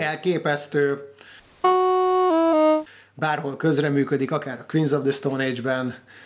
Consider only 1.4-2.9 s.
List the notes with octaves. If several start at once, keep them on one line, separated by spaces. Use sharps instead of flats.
F#4
E4
D#4